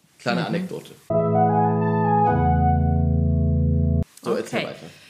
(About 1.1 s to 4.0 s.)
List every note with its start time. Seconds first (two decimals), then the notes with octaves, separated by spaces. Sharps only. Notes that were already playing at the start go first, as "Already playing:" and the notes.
Already playing: A2 E3 A3 E4 G#4 E5
1.35 F#5
1.49 G#5
1.65 A5
1.81 A5
2.04 G#5
2.17 G#5
2.27 E2 C#3 E3 A3 F#5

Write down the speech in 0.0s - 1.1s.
Kleine Anekdote.